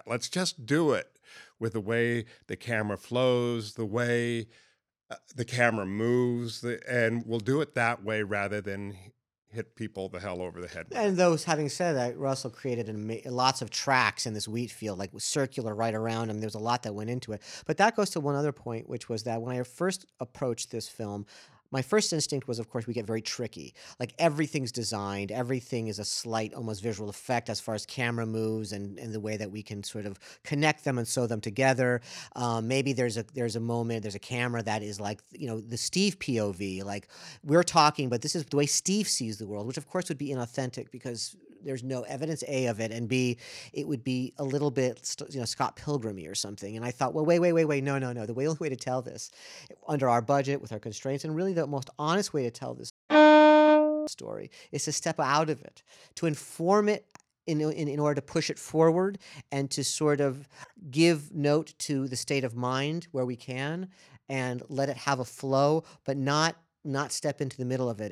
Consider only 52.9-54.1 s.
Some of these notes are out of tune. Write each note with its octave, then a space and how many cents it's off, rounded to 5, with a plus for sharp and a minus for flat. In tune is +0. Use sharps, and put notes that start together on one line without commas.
D#4 -40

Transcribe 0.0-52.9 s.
Let's just do it with the way the camera flows, the way Uh, the camera moves, the, and we'll do it that way rather than hit people the hell over the head. with. And those, having said that, Russell created an lots of tracks in this wheat field, like circular right around him. There was a lot that went into it. But that goes to one other point, which was that when I first approached this film, my first instinct was, of course, we get very tricky. Like everything's designed, everything is a slight, almost visual effect as far as camera moves and, and the way that we can sort of connect them and sew them together. Um, maybe there's a there's a moment, there's a camera that is like you know the Steve POV. Like we're talking, but this is the way Steve sees the world, which of course would be inauthentic because there's no evidence a of it, and b it would be a little bit you know Scott Pilgrimy or something. And I thought, well, wait, wait, wait, wait, no, no, no. The only way to tell this under our budget with our constraints, and really the most honest way to tell this